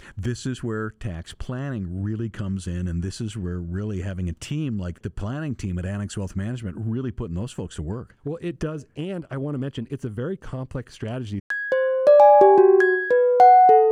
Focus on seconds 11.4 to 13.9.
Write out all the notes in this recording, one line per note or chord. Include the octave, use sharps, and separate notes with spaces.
G#6
C5
D5
G#5
G4
F#4
G#6
B4
F#5
A4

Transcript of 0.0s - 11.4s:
This is where tax planning really comes in, and this is where really having a team like the planning team at Annex Wealth Management really putting those folks to work. Well, it does, and I want to mention it's a very complex strategy.